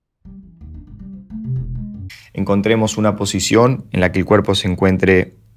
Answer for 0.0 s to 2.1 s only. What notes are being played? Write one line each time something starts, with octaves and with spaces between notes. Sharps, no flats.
G3
E3
D#2
D4
G#1
G3
F3
A3
C3
E1
G#3
F#2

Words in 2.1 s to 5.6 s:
encontremos una posición en la que el cuerpo se encuentre